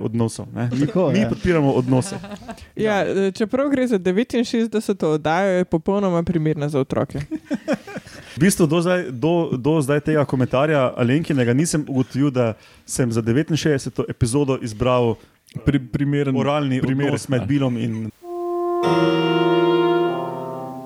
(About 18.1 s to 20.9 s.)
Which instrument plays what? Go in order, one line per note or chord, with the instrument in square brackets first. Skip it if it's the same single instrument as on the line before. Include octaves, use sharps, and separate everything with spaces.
[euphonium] F4
[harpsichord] E2 F#3 [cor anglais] A#4
[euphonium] F4
C3